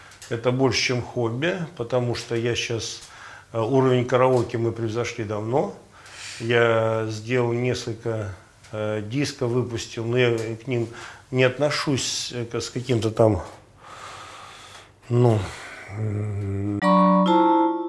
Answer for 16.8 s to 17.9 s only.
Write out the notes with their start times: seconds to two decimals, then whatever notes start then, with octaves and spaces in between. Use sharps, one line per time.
16.82 F#3 D4 D5 A#5 B5 C#6
17.26 E4 F4 C5 A5 A#5